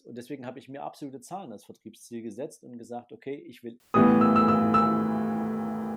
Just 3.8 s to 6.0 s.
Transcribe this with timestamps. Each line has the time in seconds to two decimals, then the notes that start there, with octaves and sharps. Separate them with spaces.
3.94 A2 E3 G3 B3 D#6
4.21 E6
4.36 E6
4.48 E6
4.74 E6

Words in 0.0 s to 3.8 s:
Und deswegen habe ich mir absolute Zahlen als Vertriebsziel gesetzt und gesagt, okay, ich will